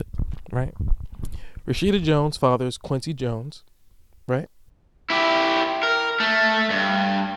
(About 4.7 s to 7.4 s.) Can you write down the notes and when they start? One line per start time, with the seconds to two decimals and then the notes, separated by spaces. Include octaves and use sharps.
5.10 E4 G4
5.83 A#4
6.20 A3
6.71 G2